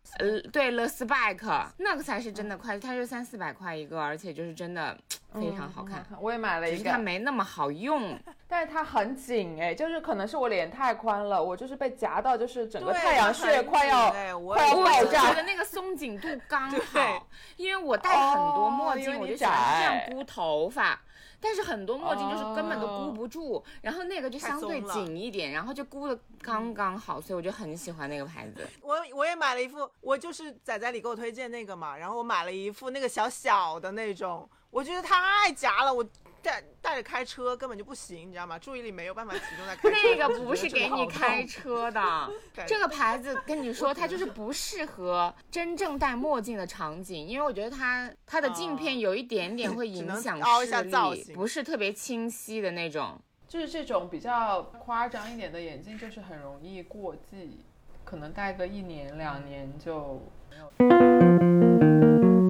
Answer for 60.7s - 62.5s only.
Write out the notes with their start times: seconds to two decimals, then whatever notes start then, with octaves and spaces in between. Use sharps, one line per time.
60.80 B3
60.90 F4
61.00 B3
61.21 F3
61.41 F3
61.62 A#3
61.81 D#3
62.02 A#3
62.22 F#3